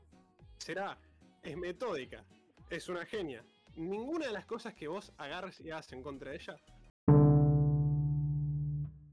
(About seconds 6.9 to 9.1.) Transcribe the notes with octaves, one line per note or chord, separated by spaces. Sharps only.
C2 D3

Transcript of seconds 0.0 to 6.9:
será, es metódica, es una genia. Ninguna de las cosas que vos agarres y hagas en contra de ella